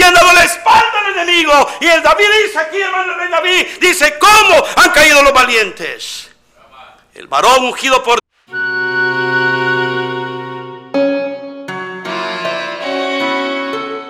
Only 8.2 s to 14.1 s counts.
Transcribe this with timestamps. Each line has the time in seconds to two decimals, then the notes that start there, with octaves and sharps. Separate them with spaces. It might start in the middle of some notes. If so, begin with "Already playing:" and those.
8.53 C3 F#4 A#4 F#6
10.94 C#4
11.68 F#3
12.05 F3 F#3 A#3 E4 F4
12.45 C5 D5 E5
12.81 C#4 F#4
13.20 B3 E4
13.73 A4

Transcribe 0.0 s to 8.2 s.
han dado la espalda al enemigo. Y el David dice aquí, hermano el rey David, dice, ¿cómo han caído los valientes? El varón ungido por